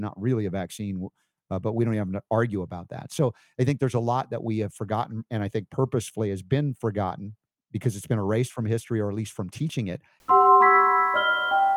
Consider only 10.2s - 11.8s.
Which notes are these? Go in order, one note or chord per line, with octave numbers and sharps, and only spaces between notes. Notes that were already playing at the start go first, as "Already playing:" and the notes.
G4 F#5 C6 E6
F#5 B5 C#6 E6 G#6 B6
D5 D#5 F6 G7
G5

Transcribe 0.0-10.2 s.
not really a vaccine. Uh, but we don't even argue about that. So I think there's a lot that we have forgotten, and I think purposefully has been forgotten because it's been erased from history or at least from teaching it.